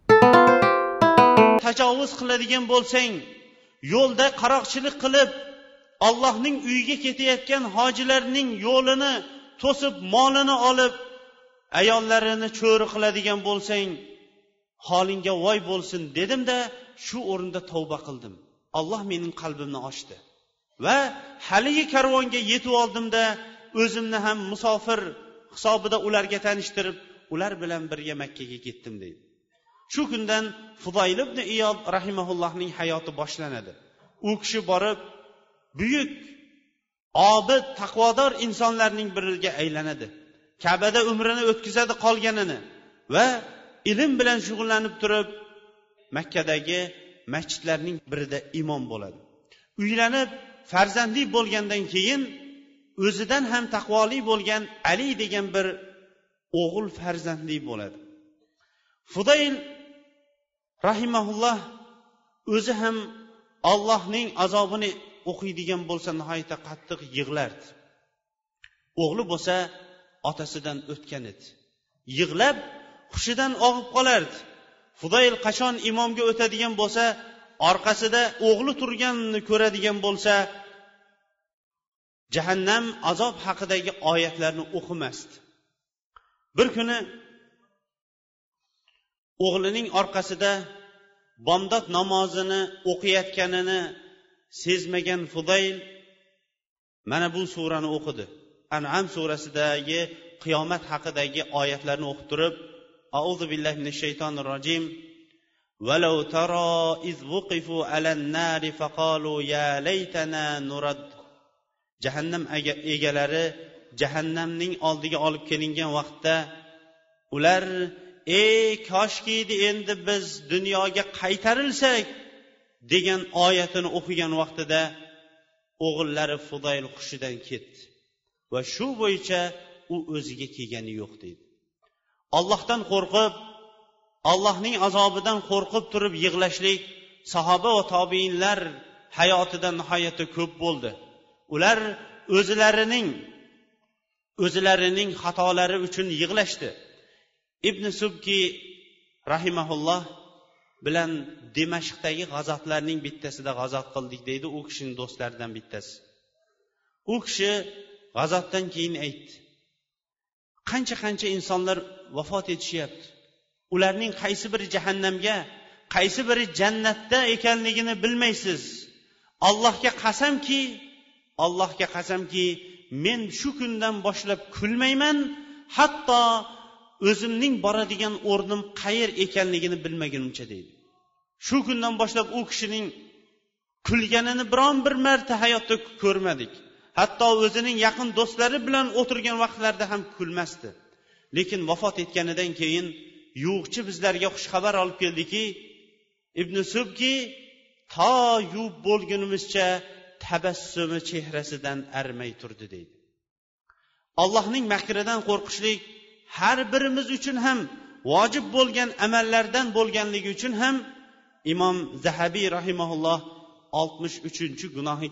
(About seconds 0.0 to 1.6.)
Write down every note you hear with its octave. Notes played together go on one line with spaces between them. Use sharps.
A4
B3
F4
C5
G4
E4
B3
A3